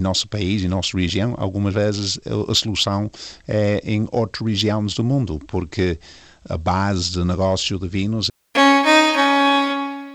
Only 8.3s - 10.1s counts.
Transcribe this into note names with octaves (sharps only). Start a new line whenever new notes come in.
C#4
D#4
C#4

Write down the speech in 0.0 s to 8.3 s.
nosso país, em nossa região. Algumas vezes a solução é em outras regiões do mundo, porque a base do negócio de vinhos